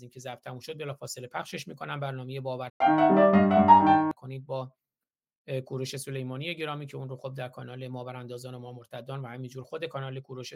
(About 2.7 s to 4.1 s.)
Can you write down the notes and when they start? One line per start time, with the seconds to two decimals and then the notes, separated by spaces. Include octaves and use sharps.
2.80 F5 G5
2.86 D#3
2.98 E5 F#5
3.10 G3
3.17 D5 E5
3.33 G2 D#5 F5
3.50 E5 F#5
3.57 G2
3.68 G#5 A#5
3.80 D#3
3.86 G5 A5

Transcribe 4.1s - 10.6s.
کنید با کوروش سلیمانی گرامی که اون رو خب در کانال ما براندازان و ما مرتدان و همینجور خود کانال کوروش